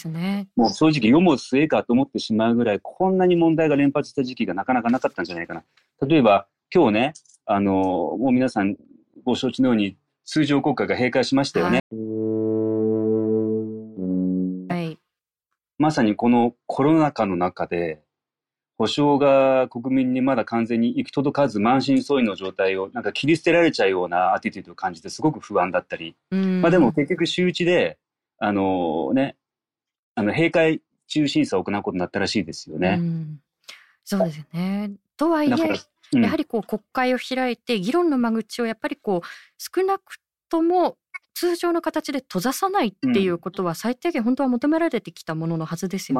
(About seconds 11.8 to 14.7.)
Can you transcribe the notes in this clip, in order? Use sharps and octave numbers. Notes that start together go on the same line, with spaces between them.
A2
F#2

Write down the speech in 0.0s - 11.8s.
すね。もう正直世も末かと思ってしまうぐらい、こんなに問題が連発した時期がなかなかなかったんじゃないかな。例えば、今日ね、あの、もう皆さんご承知のように通常国会が閉会しましたよね。